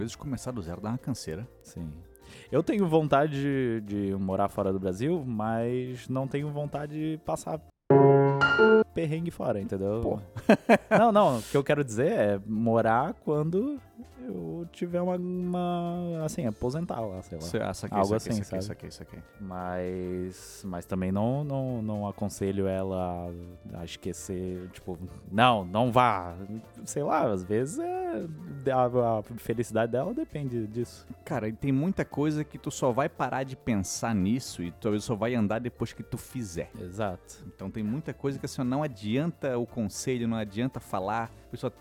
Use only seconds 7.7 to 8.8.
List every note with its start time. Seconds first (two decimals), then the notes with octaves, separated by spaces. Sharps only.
7.90 C#3
8.41 F6
8.59 A3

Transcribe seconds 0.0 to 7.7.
vezes começar do zero dá uma canseira. Sim. Eu tenho vontade de, de morar fora do Brasil, mas não tenho vontade de passar